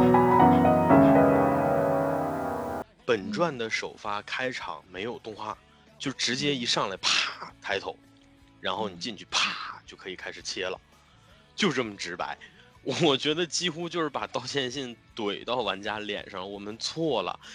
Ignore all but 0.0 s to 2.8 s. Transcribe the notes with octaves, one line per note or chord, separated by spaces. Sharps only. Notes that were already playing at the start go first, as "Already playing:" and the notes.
Already playing: E2 B2 F#3 B3 F#5 A#5
G#5 B5
B5
F#2 E3 B3 F#5 A#5
D#5 F#5
D#2 C#3 G#3 C#4 C#5 E5
B4 D#5